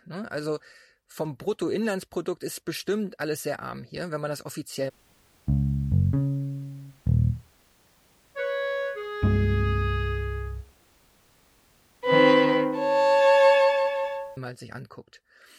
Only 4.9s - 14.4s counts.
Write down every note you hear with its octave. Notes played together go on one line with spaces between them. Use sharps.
C#2
F#1
C#3
D#1
B4 C#5
G#4
C2 G2 G#3
D#3 C4 B4
C#5 A5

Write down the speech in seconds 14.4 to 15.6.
mal sich anguckt.